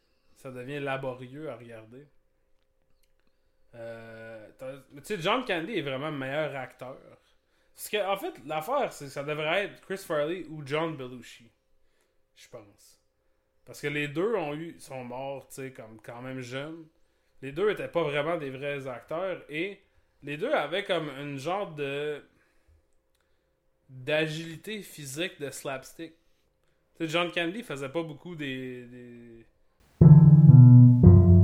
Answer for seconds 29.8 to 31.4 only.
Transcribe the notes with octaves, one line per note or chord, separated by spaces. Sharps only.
D3 E3
B2
F#2 F3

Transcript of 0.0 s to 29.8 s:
Ça devient laborieux à regarder. Euh, tu sais, John Candy est vraiment meilleur acteur. Parce que, en fait, l'affaire, c'est que ça devrait être Chris Farley ou John Belushi. Je pense. Parce que les deux ont eu, sont morts, tu sais, comme quand même jeunes. Les deux étaient pas vraiment des vrais acteurs et les deux avaient comme une genre de d'agilité physique de slapstick. Tu sais, John Candy faisait pas beaucoup des des,